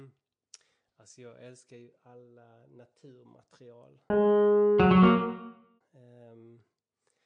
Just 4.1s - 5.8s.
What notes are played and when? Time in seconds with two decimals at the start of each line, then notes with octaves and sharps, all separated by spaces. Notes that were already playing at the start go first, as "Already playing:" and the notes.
Already playing: G#3
4.80 F#3
4.91 F#3
5.02 A#3